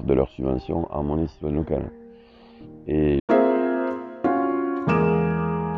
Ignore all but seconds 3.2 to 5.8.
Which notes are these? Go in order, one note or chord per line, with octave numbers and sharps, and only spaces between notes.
A#3 C4 F4 G#4 C5 E5
C#4 F4 F#4
E2 G#3 A#3 G#4 D6 E7